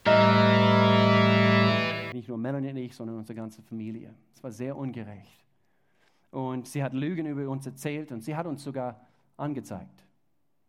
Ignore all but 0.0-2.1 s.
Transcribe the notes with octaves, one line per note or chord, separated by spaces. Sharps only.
A2 E3 G3 D#5 E5 A#5 F6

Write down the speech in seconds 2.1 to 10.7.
nicht nur Melanie und ich, sondern unsere ganze Familie. Es war sehr ungerecht. Und sie hat Lügen über uns erzählt und sie hat uns sogar angezeigt.